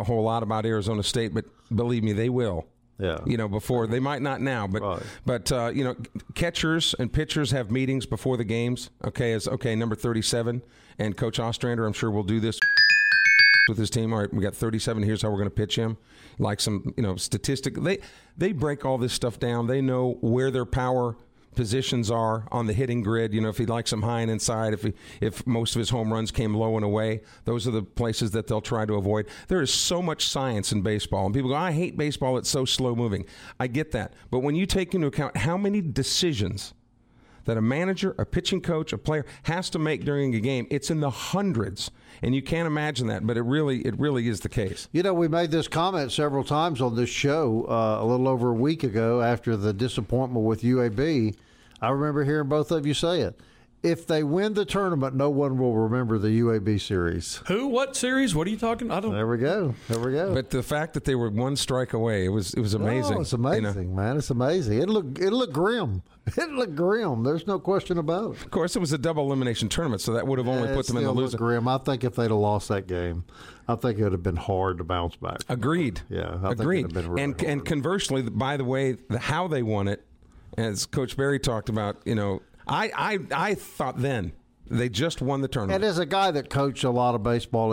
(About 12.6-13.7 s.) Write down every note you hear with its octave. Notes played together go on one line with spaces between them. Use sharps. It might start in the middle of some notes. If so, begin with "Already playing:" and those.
G#6
A6
D#7
G6
C#7
G#6
G6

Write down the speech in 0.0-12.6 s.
whole lot about Arizona State, but believe me, they will. Yeah. You know, before they might not now, but Right. but uh, you know, catchers and pitchers have meetings before the games. Okay, as okay, number thirty-seven, and Coach Ostrander, I'm sure will do this